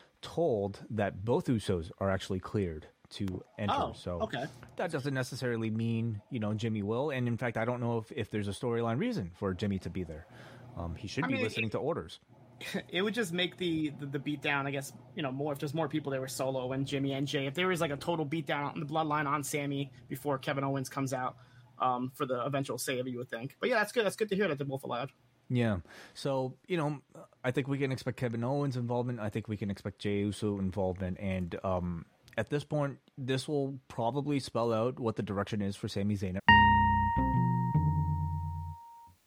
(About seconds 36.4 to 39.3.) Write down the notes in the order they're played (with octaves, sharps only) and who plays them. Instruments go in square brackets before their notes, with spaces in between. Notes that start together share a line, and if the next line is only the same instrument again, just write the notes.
[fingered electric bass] B1 F#2 G#3 [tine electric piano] A#5
[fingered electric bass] B1 B2 C4
B2 F3
F2 D3 D#3